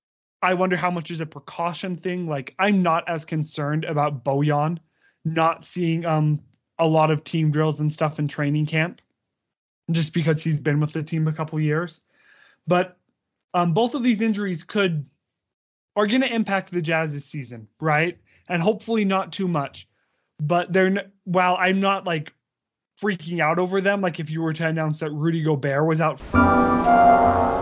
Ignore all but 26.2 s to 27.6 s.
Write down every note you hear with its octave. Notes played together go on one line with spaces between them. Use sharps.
F2 E3 G3 B3 C#4 D6 F6
C2 F#2 C3 F5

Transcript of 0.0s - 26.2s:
I wonder how much is a precaution thing. Like I'm not as concerned about Bojan not seeing um a lot of team drills and stuff in training camp, just because he's been with the team a couple years. But um, both of these injuries could are going to impact the Jazz's season, right? And hopefully not too much. But they're n- while I'm not like freaking out over them, like if you were to announce that Rudy Gobert was out